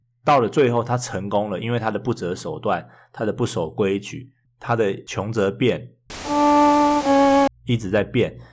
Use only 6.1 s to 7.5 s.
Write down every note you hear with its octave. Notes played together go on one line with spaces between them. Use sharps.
D4
C#4